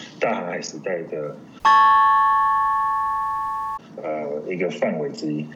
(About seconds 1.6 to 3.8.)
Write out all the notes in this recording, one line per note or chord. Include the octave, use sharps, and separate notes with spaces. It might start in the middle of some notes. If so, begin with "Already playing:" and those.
A5 C#6 G#6 A6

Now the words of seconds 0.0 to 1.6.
大航海时代的